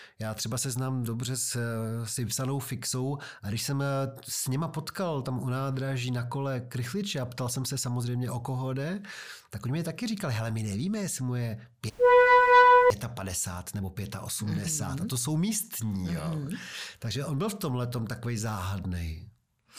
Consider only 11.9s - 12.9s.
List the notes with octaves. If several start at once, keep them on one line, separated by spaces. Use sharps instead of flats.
B4